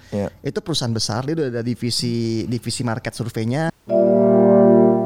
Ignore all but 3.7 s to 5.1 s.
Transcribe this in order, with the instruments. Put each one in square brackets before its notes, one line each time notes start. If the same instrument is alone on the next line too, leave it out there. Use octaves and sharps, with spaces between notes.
[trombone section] A#2 G3 [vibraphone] F4 D5 E5